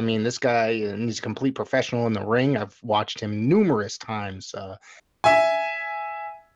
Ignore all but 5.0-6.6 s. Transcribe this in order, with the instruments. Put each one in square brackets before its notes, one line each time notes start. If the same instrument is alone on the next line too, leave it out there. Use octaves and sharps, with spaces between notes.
[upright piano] E5 G#5